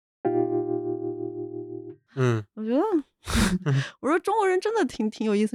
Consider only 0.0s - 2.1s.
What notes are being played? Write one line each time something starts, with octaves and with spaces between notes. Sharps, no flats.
A#2 D#4 F4 G4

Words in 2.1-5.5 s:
嗯，我觉得，我说中国人真的挺挺有意思。